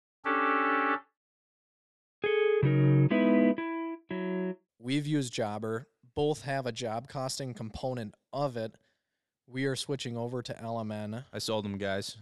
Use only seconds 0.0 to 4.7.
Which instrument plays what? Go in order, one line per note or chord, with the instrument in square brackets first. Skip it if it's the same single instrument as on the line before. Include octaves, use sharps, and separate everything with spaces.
[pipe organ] C#4 D4 G4 A4
[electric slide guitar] G#4 A4
C#3 F#3 D#4 A#4
G#3 B3 D#4 E4 B4 E5
E4
F#3 E4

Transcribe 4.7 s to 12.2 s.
we've used jobber both have a job costing component of it we are switching over to lmn I sold them, guys.